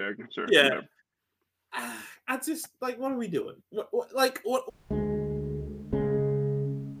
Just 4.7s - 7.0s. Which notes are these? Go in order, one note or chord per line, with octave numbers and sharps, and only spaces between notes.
D2 G#3
C#3 G#3